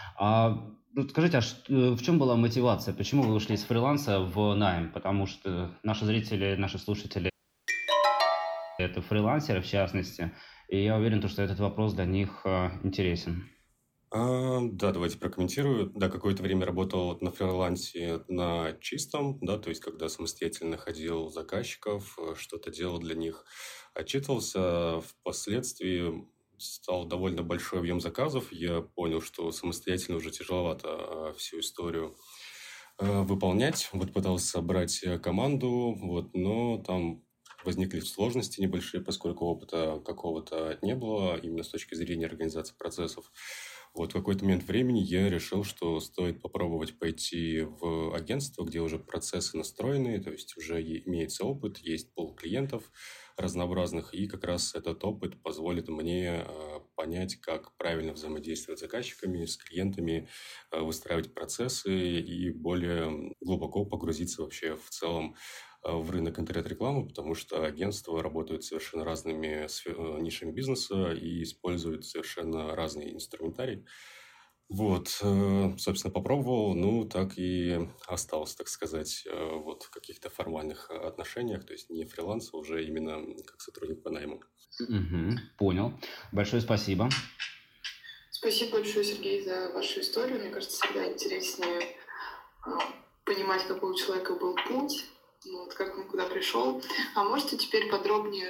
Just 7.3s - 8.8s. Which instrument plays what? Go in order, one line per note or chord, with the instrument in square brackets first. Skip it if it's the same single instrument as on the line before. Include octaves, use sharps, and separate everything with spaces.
[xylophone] A#6 B6 D7
D5 D#5 B5 C6
D#5 G#5 E6 B6
E5 F#5 A#5 D6 A#6